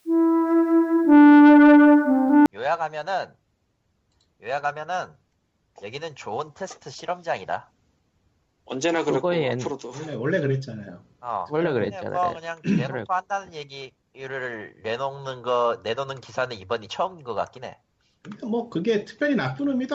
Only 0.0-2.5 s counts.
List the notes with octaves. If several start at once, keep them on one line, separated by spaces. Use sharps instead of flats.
E4
D4
C4
D4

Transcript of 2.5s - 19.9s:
요약하면은 요약하면은 여기는 좋은 테스트 실험장이다. 언제나 엔- 앞으로도 원래 원래 그랬잖아요 어, 원래 그랬잖아요. 뭐 그냥 대놓고 한다는 얘기를 내놓는 거 내놓는 기사는 이번이 처음인 것 같긴 해. 근데 뭐 그게 특별히 나쁜 의미도